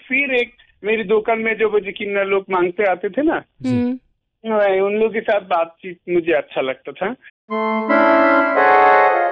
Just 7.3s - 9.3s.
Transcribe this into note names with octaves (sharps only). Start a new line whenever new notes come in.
A3 C6
C#4 D4 E4 E5 B5 C6
G#4 A4 C5 C#5 D#5 F#5
F4